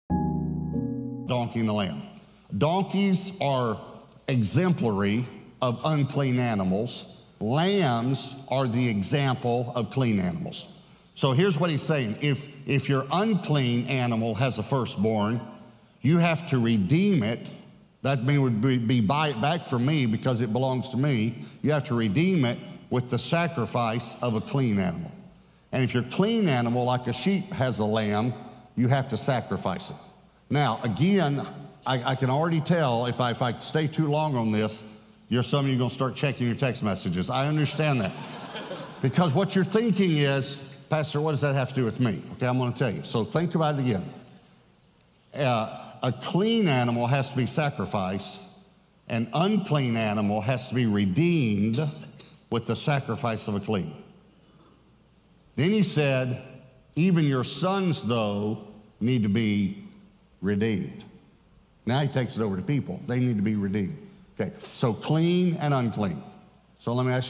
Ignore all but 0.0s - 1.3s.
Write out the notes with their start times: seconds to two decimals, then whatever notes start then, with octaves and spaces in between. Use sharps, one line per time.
0.10 D#2 D#3 F#3 B3 G#5
0.73 B2 A#3 C#4